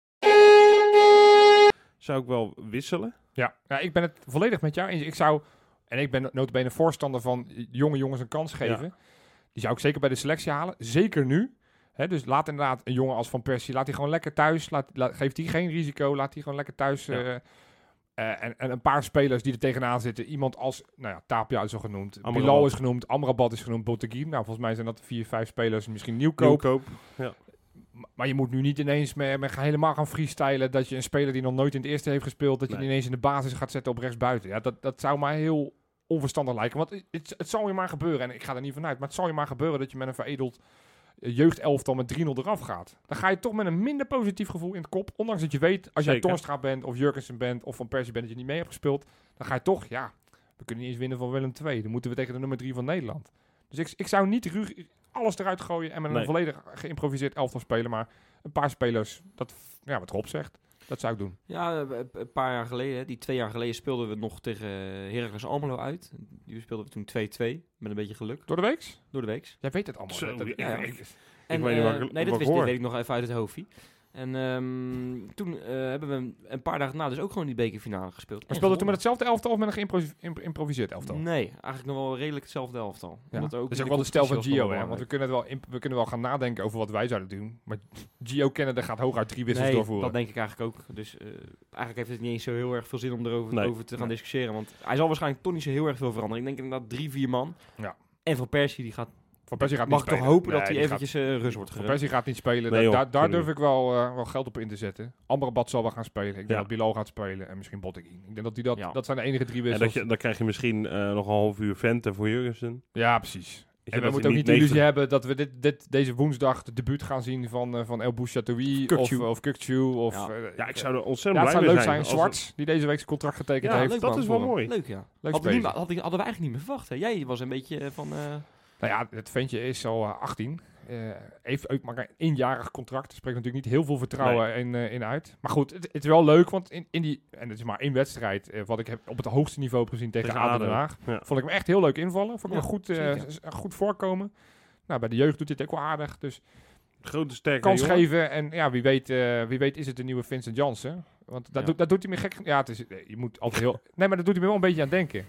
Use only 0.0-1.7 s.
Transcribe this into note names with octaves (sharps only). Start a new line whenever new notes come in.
G#4
G#4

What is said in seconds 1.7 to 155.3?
zou ik wel wisselen. Ja, ja, ik ben het volledig met jou eens. Ik zou, en ik ben notabene voorstander van jonge jongens een kans geven. Die zou ik zeker bij de selectie halen. Zeker nu. Hè, dus laat inderdaad een jongen als Van Persie, laat hij gewoon lekker thuis. Laat, laat, geeft hij geen risico, laat hij gewoon lekker thuis. Ja. eh, eh, en, en een paar spelers die er tegenaan zitten. Iemand als, nou ja, Tapia is al genoemd. Amrabat. Bilal is genoemd. Amrabat is genoemd. Boteguin. Nou, volgens mij zijn dat vier, vijf spelers. Misschien nieuwkoop. Nieuwkoop. M- Maar je moet nu niet ineens met, met helemaal gaan freestylen dat je een speler die nog nooit in het eerste heeft gespeeld, dat je Nee. die ineens in de basis gaat zetten op rechtsbuiten. Ja, dat, dat zou mij heel onverstandig lijken. Want het, het zal je maar gebeuren, en ik ga er niet vanuit, maar het zal je maar gebeuren dat je met een veredeld eh, jeugdelftal met 3-0 eraf gaat. Dan ga je toch met een minder positief gevoel in het kop. Ondanks dat je weet, als jij. Torstra bent of Jurgensen bent of Van Persie bent dat je niet mee hebt gespeeld, dan ga je toch, ja, we kunnen niet eens winnen van Willem II. Dan moeten we tegen de nummer 3 van Nederland. Dus ik, ik zou niet alles eruit gooien en met een Nee. volledig geïmproviseerd elftal spelen, maar een paar spelers, dat, ja, wat Rob zegt, dat zou ik doen. Ja, eh, een paar jaar geleden, die twee jaar geleden speelden we nog tegen Heracles Almelo uit. Die speelden we toen 2-2, met een beetje geluk, Door de weeks? door de weeks. Jij weet het allemaal. Zo, Dat- dat- ja, ja. ik- En, weet niet wat eh, ik- nee, dat, ik wist, dit weet ik nog even uit het hoofdje. En ehm, toen eh, hebben we een- paar dagen na dus ook gewoon die bekerfinale gespeeld. Maar speelde toen met hetzelfde elftal of met een geïmproviseerd elftal? Nee, eigenlijk nog wel redelijk hetzelfde elftal. Ja. Omdat Dat ook is in ook wel de stijl van Gio, hè? Want we kunnen, het wel we kunnen wel gaan nadenken over wat wij zouden doen. Maar Gio kennen, gaat hooguit drie wissels nee, doorvoeren. dat denk ik eigenlijk ook. Dus eh, eigenlijk heeft het niet eens zo heel erg veel zin om erover Nee. over te gaan Nee. discussiëren. Want hij zal waarschijnlijk toch niet zo heel erg veel veranderen. Ik denk inderdaad drie, vier man. Ja. En Van Persie, die gaat, Van Persie gaat mag niet ik toch spelen. hopen dat hij eventjes eh, rust wordt Van. Persie gaat niet spelen. Nee, Da- joh, daar daar durf ik wel, eh, wel geld op in te zetten. Amrabat zal wel gaan spelen. Ik denk Ja. dat Bilal gaat spelen en misschien Botteguin. Ik denk dat die dat, Ja. dat zijn de enige drie En wissels. dat je, dan krijg je misschien eh, nog een half uur venten voor Jurgensen. Ja, precies. Weet je, En we dat moeten ook hij niet de illusie 90 hebben dat we dit, dit, deze woensdag het debuut gaan zien van, eh, van El Bouchatoui of, Kukçu. of Kukçu. Of, Ja. eh, Ja, ik eh, zou er ja, ontzettend het zou blij leuk mee zijn. Als- Zwarts, die deze week zijn contract getekend Ja, heeft. leuk, dat is wel mooi. Leuk, ja. Leuk Hadden we, niet, speler. had ik- hadden we eigenlijk niet meer verwacht. Hè? Jij was een beetje eh, van... eh, Nou ja, het ventje is al eh, 18. Eh, heeft ook maar een eenjarig contract. Er spreekt natuurlijk niet heel veel vertrouwen in, eh, in uit. Maar goed, het, het is wel leuk, want in, in die... En het is maar één wedstrijd, eh, wat ik heb op het hoogste niveau heb gezien tegen, Tegen ADO ADO. Den Haag. Ja. Vond ik hem echt heel leuk invallen. Vond ik Ja, hem goed, eh, goed voorkomen. Nou, bij de jeugd doet hij het ook wel aardig. Dus Grote sterke kans jongen. geven. En ja, wie weet, wie weet is het de nieuwe Vincent Janssen. Want dat, Ja. doet, dat doet hij me gek. Ja, het is, je moet altijd heel... Nee, maar dat doet hij me wel een beetje aan denken.